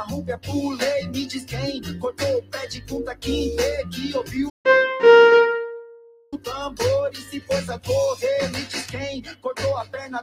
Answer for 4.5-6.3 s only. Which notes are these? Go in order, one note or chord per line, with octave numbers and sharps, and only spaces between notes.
C5
A#4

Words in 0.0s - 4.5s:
rúbia, pulei. Me diz quem cortou o pé de Kunta Kinte. Que ouviu